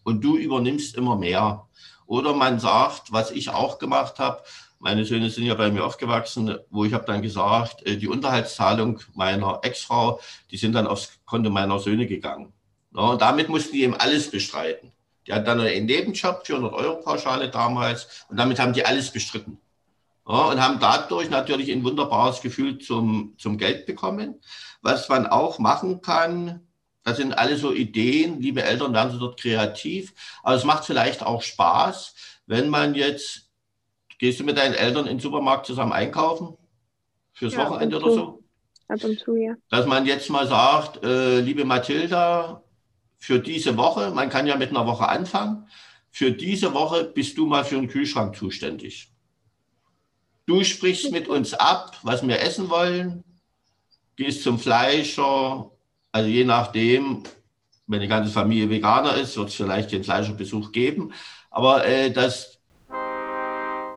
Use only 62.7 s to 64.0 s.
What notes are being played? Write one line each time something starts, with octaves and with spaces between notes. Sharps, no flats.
G#3 C4 D#4 G4 C5
C5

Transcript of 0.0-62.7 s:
und du übernimmst immer mehr. Oder man sagt, was ich auch gemacht habe, meine Söhne sind ja bei mir aufgewachsen, wo ich habe dann gesagt, äh, die Unterhaltszahlung meiner Ex-Frau, die sind dann aufs Konto meiner Söhne gegangen. und damit mussten die eben alles bestreiten. Die hat dann einen Nebenjob, 400 Euro Pauschale damals, und damit haben die alles bestritten. Ja, und haben dadurch natürlich ein wunderbares Gefühl zum, zum Geld bekommen. Was man auch machen kann, das sind alle so Ideen, liebe Eltern, werden Sie dort kreativ. Aber es macht vielleicht auch Spaß, wenn man jetzt, gehst du mit deinen Eltern in den Supermarkt zusammen einkaufen? Fürs ja, Wochenende oder so? Ab und zu, ja. Dass man jetzt mal sagt, äh, liebe Mathilda, für diese Woche, man kann ja mit einer Woche anfangen, für diese Woche bist du mal für den Kühlschrank zuständig. Du sprichst mit uns ab, was wir essen wollen, gehst zum Fleischer, also je nachdem, wenn die ganze Familie Veganer ist, wird es vielleicht den Fleischerbesuch geben. Aber äh, dass